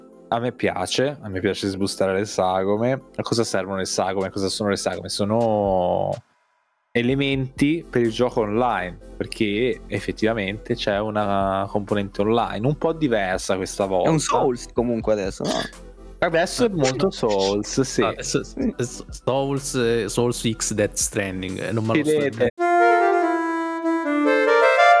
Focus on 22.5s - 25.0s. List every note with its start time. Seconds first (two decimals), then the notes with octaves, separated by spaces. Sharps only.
22.59 F4
22.80 A#4
22.90 A4
23.00 G4
23.11 F4
23.21 E4
23.84 E4
24.05 D4
24.25 A4 C5
24.46 A#4 D5
24.62 C5 E5
24.78 D5 F5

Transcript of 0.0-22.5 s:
A me piace, a me piace sbustare le sagome. A cosa servono le sagome? Cosa sono le sagome? Sono elementi per il gioco online, perché effettivamente c'è una componente online un po' diversa questa volta. È un Souls comunque adesso, no? Adesso è molto Souls, sì. Ah, Souls, eh, Souls X Death Stranding, eh, non me lo sto Vedete?